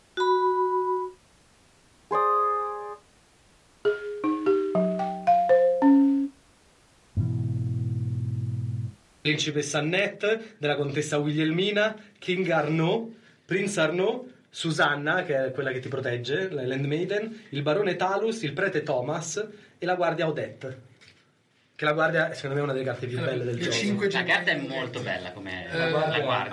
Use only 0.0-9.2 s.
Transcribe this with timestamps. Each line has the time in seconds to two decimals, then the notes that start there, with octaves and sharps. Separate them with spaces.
0.17 F#4 B5
2.11 G#4 C5 D5 D#6
3.85 G#4
4.24 D#4
4.46 G4
4.75 F#3
4.99 G5
5.27 F5
5.49 C5
5.82 C#4
7.17 G#2 B2 E3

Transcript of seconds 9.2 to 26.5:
principessa Annette, della contessa Wilhelmina, King Arnaud, Prince Arnaud, Susanna, che è quella che ti protegge, la Landmaiden, il barone Talus, il prete Thomas e la guardia Odette. Che la guardia è secondo me una delle carte più belle del gioco. cinque La gemelli. carta è molto bella come Eh, la guardia. guardia.